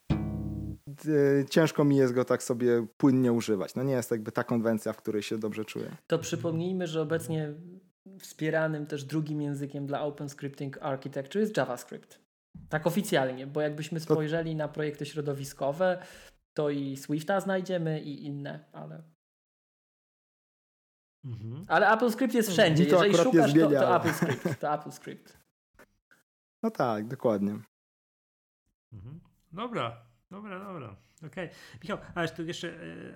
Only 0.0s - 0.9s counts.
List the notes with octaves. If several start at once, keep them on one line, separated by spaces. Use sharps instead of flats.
C#2 G#2 D#3 E3